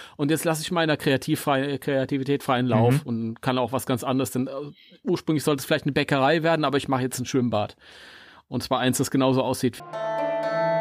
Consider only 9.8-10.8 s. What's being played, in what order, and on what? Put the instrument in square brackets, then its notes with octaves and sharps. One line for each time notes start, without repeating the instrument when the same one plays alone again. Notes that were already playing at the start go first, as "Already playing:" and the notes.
Already playing: [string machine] D#3 [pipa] F4
[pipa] A3
D4
[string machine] E3 [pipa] A3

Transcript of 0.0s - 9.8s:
und jetzt lasse ich meiner Kreativ Kreativität freien Lauf mhm. und kann auch was ganz anderes, denn uh, ursprünglich sollte es vielleicht eine Bäckerei werden, aber ich mache jetzt ein Schwimmbad. Und zwar eins, das genauso aussieht,